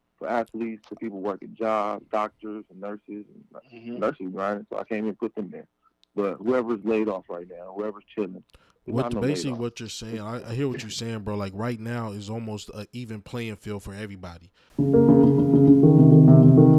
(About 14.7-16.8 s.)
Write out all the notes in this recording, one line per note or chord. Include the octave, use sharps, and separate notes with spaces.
C#3
A#3
C#3
C#3
C#3
C#3
C#3
D#3
C3
D#3
C3
C3
D#3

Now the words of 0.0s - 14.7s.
for athletes, for people working jobs, doctors and nurses and mm-hmm. nurses right? So I can't even put them there. But whoever's laid off right now, whoever's chilling. What basically what you're saying? I, I, hear what you're saying, bro. Like right now is almost an even playing field for everybody.